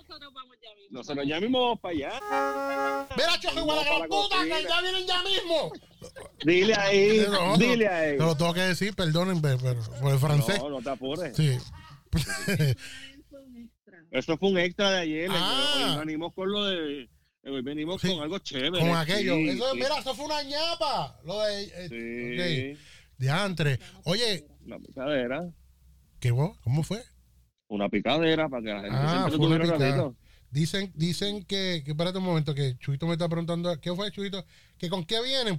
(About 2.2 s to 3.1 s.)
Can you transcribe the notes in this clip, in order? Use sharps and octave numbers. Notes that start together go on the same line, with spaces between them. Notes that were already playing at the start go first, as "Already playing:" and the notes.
Already playing: G#4
C#4 G5 A#5
C#4
F5 G#5
G#4
F5 G#5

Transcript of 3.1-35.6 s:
Mira, choque, igual a la puta, cocina. que ya vienen ya mismo. Dile ahí, No, dile no, ahí. Te lo tengo que decir, perdonen, pero, por el francés. No, no te apures. Sí. Eso fue un extra de ayer. Ah. Hoy venimos con lo de. Hoy venimos Sí, con algo chévere. Con aquello. Sí, eso, sí. Mira, eso fue una ñapa. Lo de. eh, Sí. ok. Diantre. Oye, Una picadera. ¿qué vos? ¿Cómo fue? Una picadera para que la gente Ah, se fue una. Dicen, dicen que, que espérate un momento, que Chuito me está preguntando, ¿qué fue Chuito? ¿Que con qué vienen?